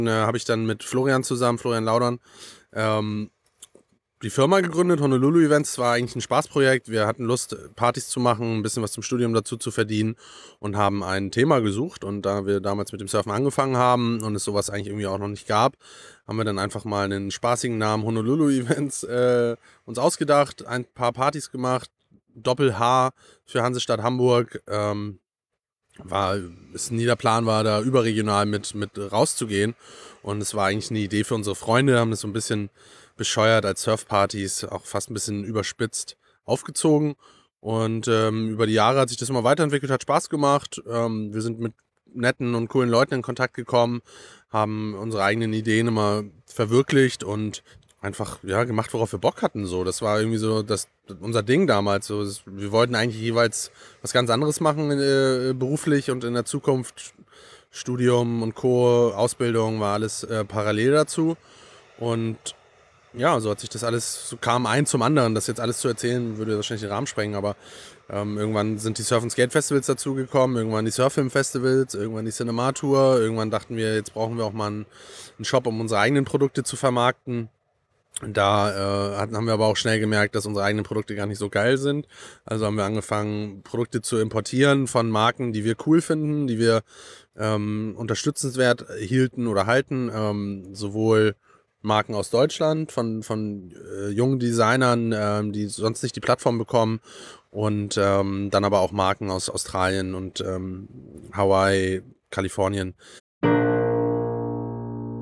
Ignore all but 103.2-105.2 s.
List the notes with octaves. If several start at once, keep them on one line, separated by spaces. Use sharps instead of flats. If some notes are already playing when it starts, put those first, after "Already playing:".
A#1 D4 A#4 F#6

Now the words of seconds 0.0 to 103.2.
äh, habe ich dann mit Florian zusammen, Florian Laudern, ähm, die Firma gegründet, Honolulu Events, war eigentlich ein Spaßprojekt. Wir hatten Lust, Partys zu machen, ein bisschen was zum Studium dazu zu verdienen und haben ein Thema gesucht. Und da wir damals mit dem Surfen angefangen haben und es sowas eigentlich irgendwie auch noch nicht gab, haben wir dann einfach mal einen spaßigen Namen Honolulu Events äh, uns ausgedacht, ein paar Partys gemacht, Doppel H für Hansestadt Hamburg. Ähm, war, ist nie der Plan war, da überregional mit, mit rauszugehen. Und es war eigentlich eine Idee für unsere Freunde, haben das so ein bisschen bescheuert als Surfpartys, auch fast ein bisschen überspitzt aufgezogen. Und ähm, über die Jahre hat sich das immer weiterentwickelt, hat Spaß gemacht. Ähm, wir sind mit netten und coolen Leuten in Kontakt gekommen, haben unsere eigenen Ideen immer verwirklicht und einfach ja gemacht, worauf wir Bock hatten. So, das war irgendwie so das unser Ding damals. So, wir wollten eigentlich jeweils was ganz anderes machen äh, beruflich und in der Zukunft Studium und Co. Ausbildung war alles äh, parallel dazu und ja, so hat sich das alles, so kam ein zum anderen. Das jetzt alles zu erzählen, würde wahrscheinlich den Rahmen sprengen, aber ähm, irgendwann sind die Surf- und Skate-Festivals dazugekommen, irgendwann die Surf-Film-Festivals, irgendwann die Cinema-Tour, irgendwann dachten wir, jetzt brauchen wir auch mal einen, einen Shop, um unsere eigenen Produkte zu vermarkten. Da äh, haben wir aber auch schnell gemerkt, dass unsere eigenen Produkte gar nicht so geil sind. Also haben wir angefangen, Produkte zu importieren von Marken, die wir cool finden, die wir ähm, unterstützenswert hielten oder halten. Ähm, sowohl Marken aus Deutschland, von, von äh, jungen Designern, ähm, die sonst nicht die Plattform bekommen. Und ähm, dann aber auch Marken aus Australien und ähm, Hawaii, Kalifornien,